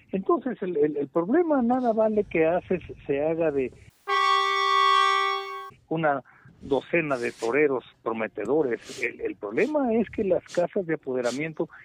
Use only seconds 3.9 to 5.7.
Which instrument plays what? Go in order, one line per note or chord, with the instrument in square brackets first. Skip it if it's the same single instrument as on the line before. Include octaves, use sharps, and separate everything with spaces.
[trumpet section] G4 C#6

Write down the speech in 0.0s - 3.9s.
Entonces, el, el, problema nada vale que haces, se haga de